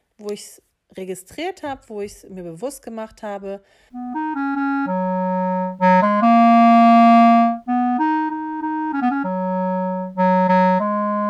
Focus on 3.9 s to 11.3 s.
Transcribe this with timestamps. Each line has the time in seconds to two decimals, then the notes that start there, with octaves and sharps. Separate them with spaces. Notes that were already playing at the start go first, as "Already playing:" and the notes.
3.94 B3
4.14 D#4
4.35 C#4
4.56 C#4
4.87 F#3
5.81 F#3
6.02 G#3
6.22 A#3
7.68 B3
7.99 D#4
8.31 D#4
8.62 D#4
8.93 C#4
9.02 B3
9.11 C#4
9.24 F#3
10.17 F#3
10.49 F#3
10.80 G#3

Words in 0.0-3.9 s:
wo ich es registriert habe, wo ich es mir bewusst gemacht habe,